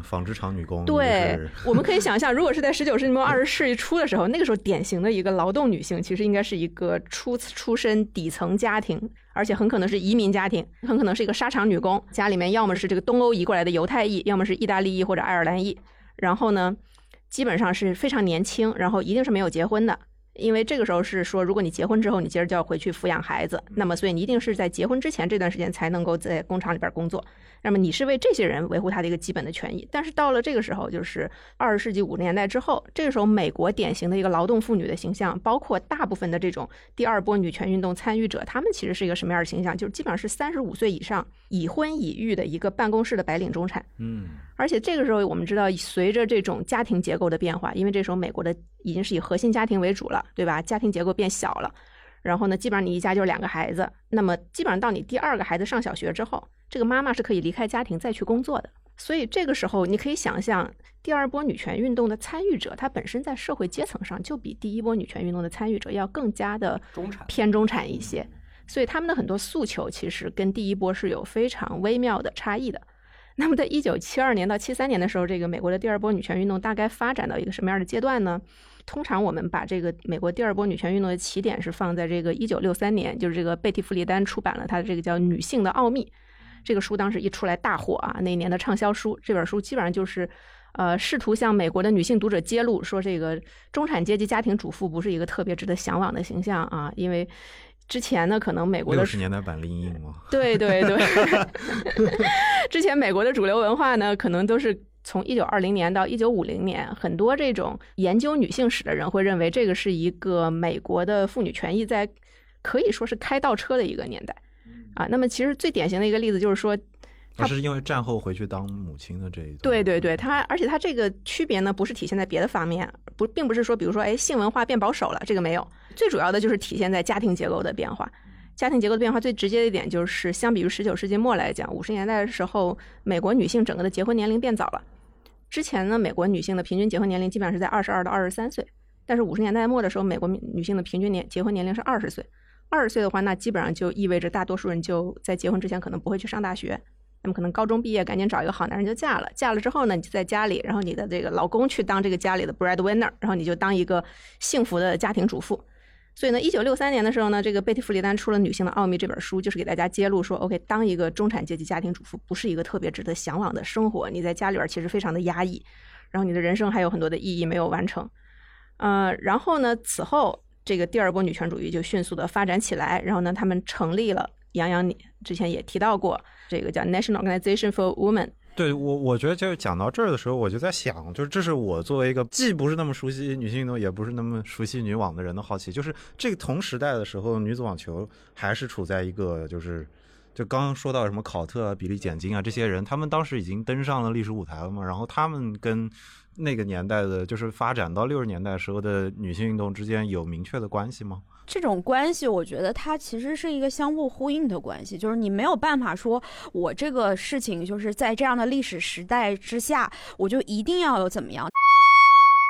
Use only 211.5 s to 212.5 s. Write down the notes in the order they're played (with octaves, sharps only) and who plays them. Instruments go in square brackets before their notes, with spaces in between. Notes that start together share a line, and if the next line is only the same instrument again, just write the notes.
[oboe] C#6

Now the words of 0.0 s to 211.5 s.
纺织厂女工。对，我们可以想象，如果是在十九世纪末二十世纪初的时候，那个时候典型的一个劳动女性，其实应该是一个出出身底层家庭，而且很可能是移民家庭，很可能是一个沙场女工，家里面要么是这个东欧移过来的犹太裔，要么是意大利裔或者爱尔兰裔，然后呢，基本上是非常年轻，然后一定是没有结婚的。因为这个时候是说，如果你结婚之后，你接着就要回去抚养孩子，那么所以你一定是在结婚之前这段时间才能够在工厂里边工作。那么你是为这些人维护他的一个基本的权益。但是到了这个时候，就是二十世纪五十年代之后，这个时候美国典型的一个劳动妇女的形象，包括大部分的这种第二波女权运动参与者，他们其实是一个什么样的形象？就是基本上是三十五岁以上、已婚已育的一个办公室的白领中产。嗯，而且这个时候我们知道，随着这种家庭结构的变化，因为这时候美国的已经是以核心家庭为主了。对吧？家庭结构变小了，然后呢，基本上你一家就是两个孩子。那么，基本上到你第二个孩子上小学之后，这个妈妈是可以离开家庭再去工作的。所以这个时候，你可以想象，第二波女权运动的参与者，她本身在社会阶层上就比第一波女权运动的参与者要更加的中产偏中产一些。所以他们的很多诉求其实跟第一波是有非常微妙的差异的。那么，在一九七二年到七三年的时候，这个美国的第二波女权运动大概发展到一个什么样的阶段呢？通常我们把这个美国第二波女权运动的起点是放在这个一九六三年，就是这个贝蒂·弗里丹出版了他的这个叫《女性的奥秘》这个书，当时一出来大火啊，那一年的畅销书。这本书基本上就是，呃，试图向美国的女性读者揭露说，这个中产阶级家庭主妇不是一个特别值得向往的形象啊，因为之前呢，可能美国的六十年代版林荫吗？对 对对，之前美国的主流文化呢，可能都是。从一九二零年到一九五零年，很多这种研究女性史的人会认为，这个是一个美国的妇女权益在可以说是开倒车的一个年代啊。那么，其实最典型的一个例子就是说，他是因为战后回去当母亲的这一段。对对对，他而且他这个区别呢，不是体现在别的方面，不，并不是说，比如说，哎，性文化变保守了，这个没有。最主要的就是体现在家庭结构的变化。家庭结构的变化最直接的一点就是，相比于十九世纪末来讲，五十年代的时候，美国女性整个的结婚年龄变早了。之前呢，美国女性的平均结婚年龄基本上是在二十二到二十三岁，但是五十年代末的时候，美国女性的平均年结婚年龄是二十岁。二十岁的话，那基本上就意味着大多数人就在结婚之前可能不会去上大学，那么可能高中毕业，赶紧找一个好男人就嫁了。嫁了之后呢，你就在家里，然后你的这个老公去当这个家里的 breadwinner，然后你就当一个 幸福的家庭主妇。所以呢，一九六三年的时候呢，这个贝蒂·弗里丹出了《女性的奥秘》这本书，就是给大家揭露说，OK，当一个中产阶级家庭主妇不是一个特别值得向往的生活，你在家里边其实非常的压抑，然后你的人生还有很多的意义没有完成。呃，然后呢，此后这个第二波女权主义就迅速的发展起来，然后呢，他们成立了，杨洋你 之前也提到过，这个叫 National Organization for Women。对我，我觉得就讲到这儿的时候，我就在想，就是这是我作为一个既不是那么熟悉女性运动，也不是那么熟悉女网的人的好奇，就是这个同时代的时候，女子网球还是处在一个就是，就刚刚说到什么考特啊、比利·简金啊这些人，他们当时已经登上了历史舞台了嘛，然后他们跟那个年代的，就是发展到六十年代时候的女性运动之间有明确的关系吗？这种关系，我觉得它其实是一个相互呼应的关系，就是你没有办法说，我这个事情就是在这样的历史时代之下，我就一定要有怎么样。